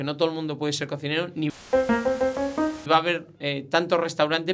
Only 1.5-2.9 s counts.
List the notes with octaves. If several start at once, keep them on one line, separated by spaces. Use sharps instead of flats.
C4
A#3
C4
C4
C#4
D#4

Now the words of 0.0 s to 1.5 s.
no todo el mundo puede ser cocinero, ni